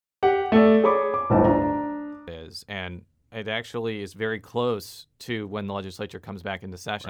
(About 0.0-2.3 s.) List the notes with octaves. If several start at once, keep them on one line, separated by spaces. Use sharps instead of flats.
G4 F#5
A3 A4 D5
G#4 C#5 B5 C#6 D6
D6
D1 G1 D#4 A5
D4 A#5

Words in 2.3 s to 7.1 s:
is, and it actually is very close to when the legislature comes back into session.